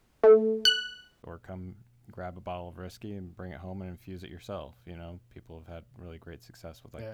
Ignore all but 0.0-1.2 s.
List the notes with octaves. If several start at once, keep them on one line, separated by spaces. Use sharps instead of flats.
A3
F#6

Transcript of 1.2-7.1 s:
or come grab a bottle of whiskey and bring it home and infuse it yourself you know people have had really great success with like Yeah.